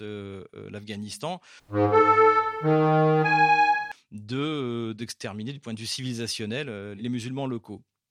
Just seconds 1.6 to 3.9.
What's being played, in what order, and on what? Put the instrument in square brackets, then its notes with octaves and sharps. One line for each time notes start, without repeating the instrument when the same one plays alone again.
[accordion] G#2
A4
D#3
G#5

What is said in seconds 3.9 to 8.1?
de euh, d'exterminer du point de vue civilisationnel les musulmans locaux.